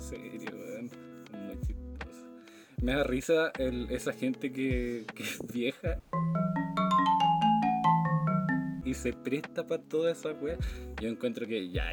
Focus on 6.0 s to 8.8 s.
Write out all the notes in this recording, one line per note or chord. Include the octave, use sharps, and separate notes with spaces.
E3
F#3
C#4
F#3 C#6
C6
C#4
A5
E3 G#5
A3 G#5
C#4 F#5
E3 A5
D#3
F#3
C4